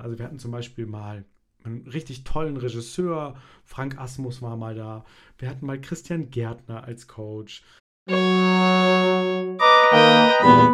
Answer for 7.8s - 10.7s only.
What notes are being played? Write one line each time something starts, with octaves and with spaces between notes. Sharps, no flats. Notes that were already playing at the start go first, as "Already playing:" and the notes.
F#3 C#5
B4 D#5 A#5 D6
D#3 A#3 G5 D#6
G#1 E2 A#2 G3 B3 B5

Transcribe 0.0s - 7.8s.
Also wir hatten zum Beispiel mal einen richtig tollen Regisseur, Frank Asmus war mal da. Wir hatten mal Christian Gärtner als Coach.